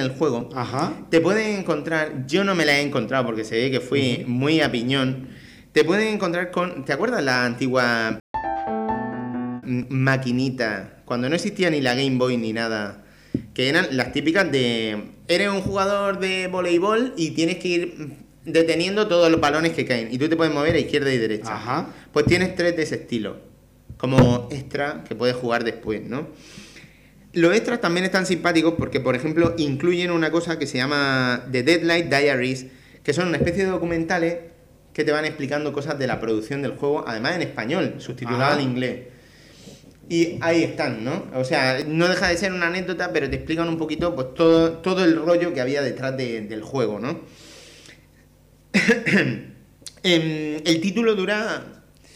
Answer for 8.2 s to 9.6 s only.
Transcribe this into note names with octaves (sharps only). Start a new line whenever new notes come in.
A5
E4 G5
A3
B2 A5
B2
B2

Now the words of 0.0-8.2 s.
el juego, Ajá. te pueden encontrar, yo no me la he encontrado porque se ve que fui muy a piñón. Te pueden encontrar con, ¿te acuerdas la antigua